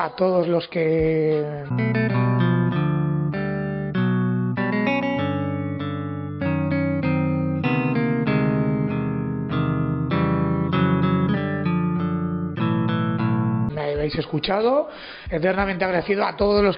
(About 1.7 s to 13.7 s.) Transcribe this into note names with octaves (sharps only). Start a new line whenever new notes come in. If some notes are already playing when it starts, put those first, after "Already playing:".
Already playing: B1 B2
A3
A3
B1 B2 G3
F3
D2 D3 F3
D2 D3 G3
B1 B2 F#3
B1 B2 G3
G#3
C#4
C#4
G2 D3
G2 D3
F#2 D#3 C#4
C#4
F#2 D#3 C4
D2 C3 D#3 B3
A#3
D2 C3 D#3 G#3
E2 C3 D#3
E2 C3 D#3
F2 C#3 E3 G3
F2 C#3 E3 F#3
F#3
G#3
F#2 D3 G3
F3
F#2 D3
B1 A2 E3 F3
E3
B1 A2 E3